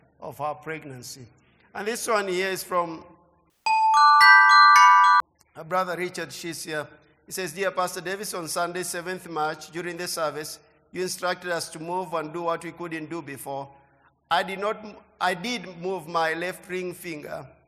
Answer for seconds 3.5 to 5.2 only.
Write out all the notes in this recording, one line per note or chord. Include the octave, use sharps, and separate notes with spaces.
A5
D6 F#6
B5 G6 B6
D6 F#6
B5 A6 C#7
D6 F#6